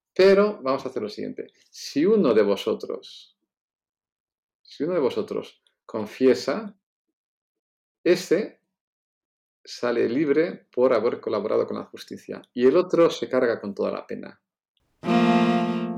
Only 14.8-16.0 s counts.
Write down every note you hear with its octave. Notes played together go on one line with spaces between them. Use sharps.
F3 A3 A#3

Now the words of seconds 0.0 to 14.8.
Pero vamos a hacer lo siguiente. Si uno de vosotros, si uno de vosotros confiesa, este sale libre por haber colaborado con la justicia y el otro se carga con toda la pena.